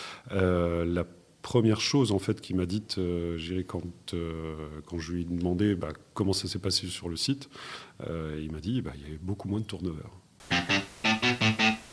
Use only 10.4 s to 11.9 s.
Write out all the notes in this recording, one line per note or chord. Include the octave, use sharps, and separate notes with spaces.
F2
G2
A2
B2
A2
A2